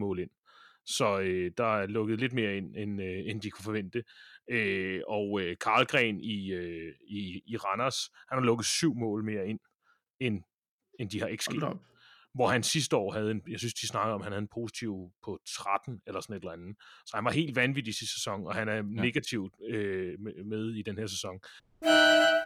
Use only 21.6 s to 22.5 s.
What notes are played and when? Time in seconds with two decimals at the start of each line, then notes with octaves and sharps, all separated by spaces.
21.84 D#4 E5 G5 E6 F#6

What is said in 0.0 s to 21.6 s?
mål ind. Så øh, der er lukket lidt mere ind, end, øh, end de kunne forvente. Øh, og øh, Karlgren i, øh, i, i Randers, han har lukket syv mål mere ind, end, end de har op. hvor han sidste år havde en, jeg synes, de snakkede om, han havde en positiv på 13 eller sådan et eller andet. Så han var helt vanvittig i sidste sæson, og han er ja. negativt øh, med, med i den her sæson.